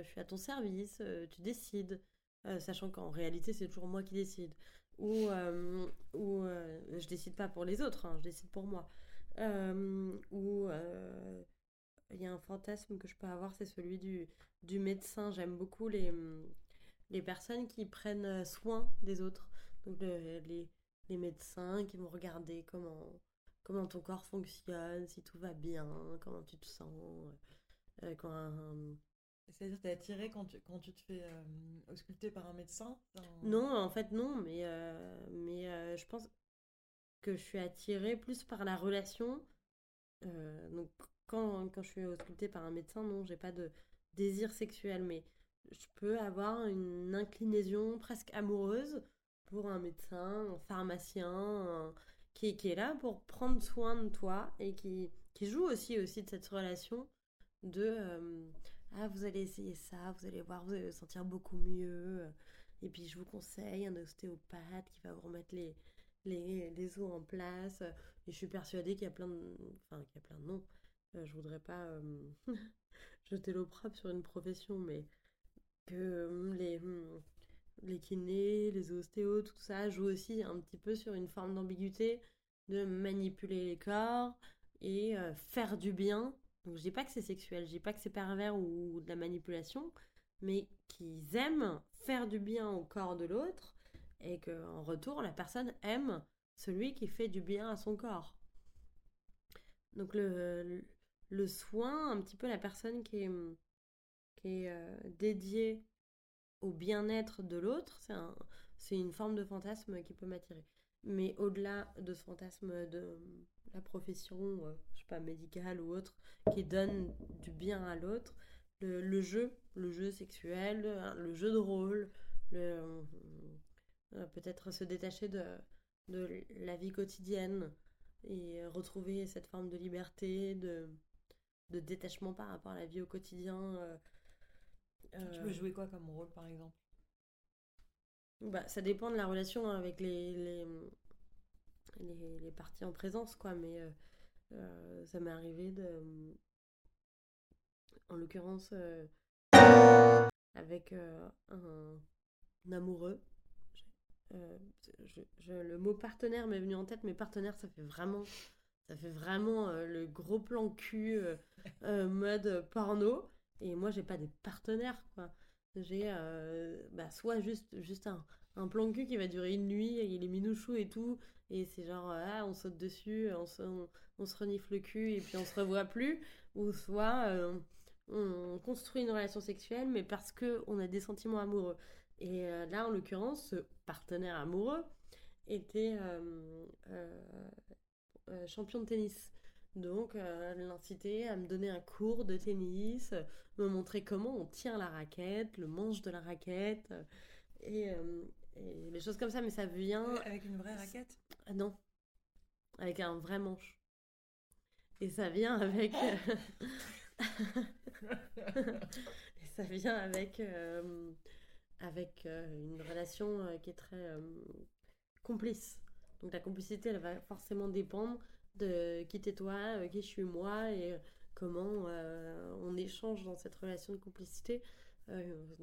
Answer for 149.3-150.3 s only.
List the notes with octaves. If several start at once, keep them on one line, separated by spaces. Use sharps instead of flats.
G2 A#2 A#3 B3 C#4 F#5 G5 A#6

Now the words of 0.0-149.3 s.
je suis à ton service, euh, tu décides, euh, sachant qu'en réalité c'est toujours moi qui décide. Ou, ou je décide pas pour les autres, hein, je décide pour moi. ou il y a un fantasme que je peux avoir, c'est celui du, du médecin. J'aime beaucoup les, les personnes qui prennent soin des autres. Donc les, les médecins qui vont regarder comment, comment ton corps fonctionne, si tout va bien, comment tu te sens. Euh, C'est-à-dire, t'es attiré quand tu, quand tu te fais euh, ausculter par un médecin Non, en fait, non, mais, euh, mais je pense que je suis attirée plus par la relation. donc, quand, quand je suis auscultée par un médecin, non, j'ai pas de désir sexuel, mais je peux avoir une inclinaison presque amoureuse pour un médecin, un pharmacien, qui, qui, est là pour prendre soin de toi et qui, qui joue aussi, aussi de cette relation de euh, ah vous allez essayer ça, vous allez voir, vous allez vous sentir beaucoup mieux. Et puis je vous conseille un ostéopathe qui va vous remettre les, les, os en place. Et je suis persuadée qu'il y a plein de... Enfin, qu'il y a plein de noms. Euh, je voudrais pas euh, jeter l'opprobre sur une profession, mais que les, les kinés, les ostéos, tout ça joue aussi un petit peu sur une forme d'ambiguïté de manipuler les corps et euh, faire du bien. Donc je dis pas que c'est sexuel, je dis pas que c'est pervers ou, de la manipulation, mais qu'ils aiment faire du bien au corps de l'autre et qu'en retour la personne aime celui qui fait du bien à son corps. Donc le, soin, un petit peu la personne qui est, qui est euh, dédiée au bien-être de l'autre, c'est une forme de fantasme qui peut m'attirer. Mais au-delà de ce fantasme de la profession, euh, je sais pas, médicale ou autre, qui donne du bien à l'autre, le, jeu, le jeu sexuel, le jeu de rôle, le, euh, peut-être se détacher de, de la vie quotidienne et retrouver cette forme de liberté, de, de détachement par rapport à la vie au quotidien. Euh, tu veux jouer quoi comme rôle, par exemple? Bah, Ça dépend de la relation avec les, les, les, parties en présence, quoi. Mais euh, euh, ça m'est arrivé de. En l'occurrence, euh,